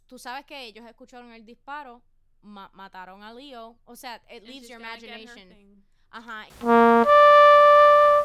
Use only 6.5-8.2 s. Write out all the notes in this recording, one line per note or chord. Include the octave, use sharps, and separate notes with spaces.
A#3
D5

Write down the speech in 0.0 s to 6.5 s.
tú sabes que ellos escucharon el disparo, ma- mataron a Leo, o sea, it And leaves your imagination. Ajá,